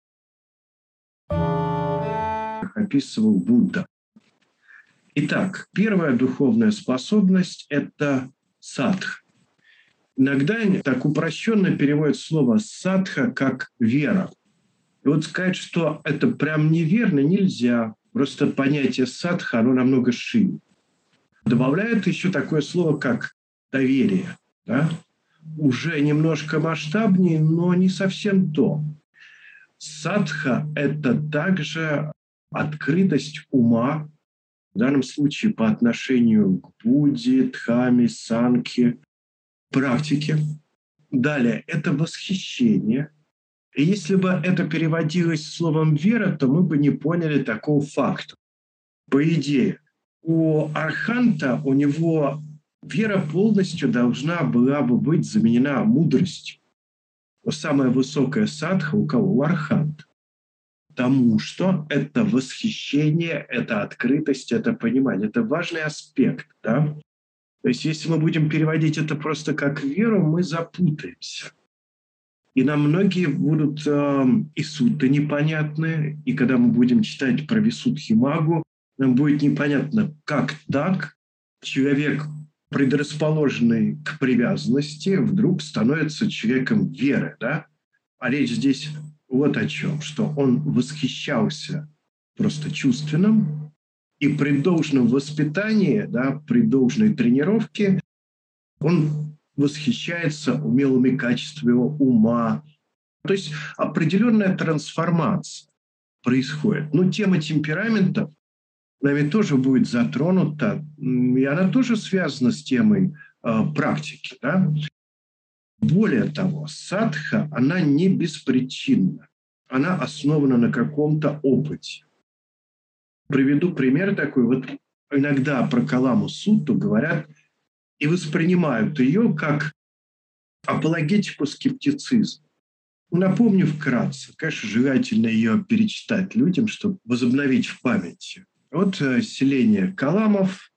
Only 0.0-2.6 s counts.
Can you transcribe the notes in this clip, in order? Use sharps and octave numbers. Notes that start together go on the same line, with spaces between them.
F2 C#3 E3 D4 D5
A3